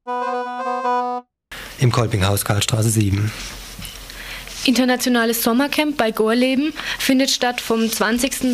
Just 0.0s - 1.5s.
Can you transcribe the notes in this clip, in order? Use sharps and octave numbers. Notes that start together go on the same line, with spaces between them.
B3 B4
C5
B3
B4
B3
C5
B3
B3 B4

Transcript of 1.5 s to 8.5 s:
im Kolpinghaus Karlstraße 7. Internationales Sommercamp bei Gorleben findet statt vom 20.